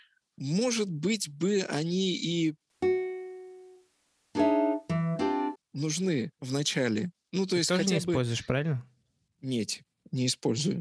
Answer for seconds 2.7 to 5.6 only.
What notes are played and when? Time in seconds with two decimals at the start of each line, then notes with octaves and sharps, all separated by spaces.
2.82 F#4
4.35 D4 D#4 G#4 C5 C#5 E5
4.89 E3
5.19 C4 D4 F4 G4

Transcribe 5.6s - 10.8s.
нужны в начале. Ну, то есть Ты тоже не используешь, правильно? Нет, не использую.